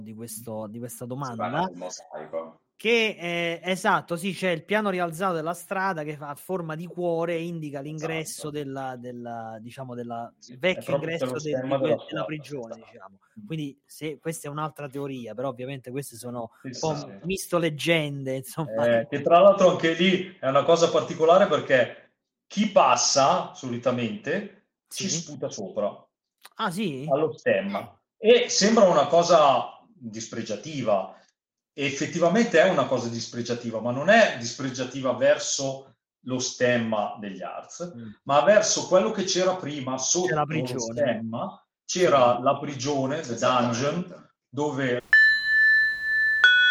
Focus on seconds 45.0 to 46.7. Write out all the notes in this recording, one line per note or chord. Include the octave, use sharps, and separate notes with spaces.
A6
F#6